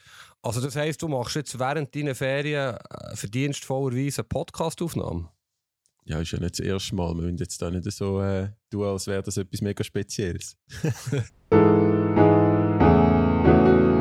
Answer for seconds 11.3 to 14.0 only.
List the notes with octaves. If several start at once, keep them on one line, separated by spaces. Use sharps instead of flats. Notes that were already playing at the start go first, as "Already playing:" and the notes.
G#2 E3 G#3 A4
G#2 E3 G#3 G#4
E2 C#3 E3 A3 G#4
E2 C#3 E3 A3 F#4
F#4